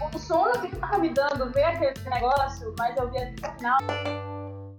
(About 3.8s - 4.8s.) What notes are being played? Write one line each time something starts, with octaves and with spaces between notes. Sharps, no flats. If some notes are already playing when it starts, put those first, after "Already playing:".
Already playing: G2 A4
D4
D4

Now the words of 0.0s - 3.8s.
o sono que tava me dando ver aquele negócio, mas eu vi até o final,